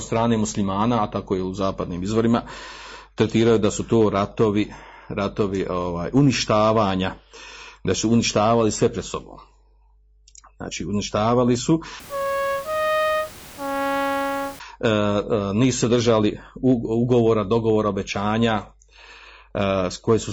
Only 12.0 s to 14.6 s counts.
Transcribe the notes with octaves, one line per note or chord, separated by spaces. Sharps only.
C#5
D#5
C#4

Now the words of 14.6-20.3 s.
e, nisu držali ugovora, dogovora, obećanja koje su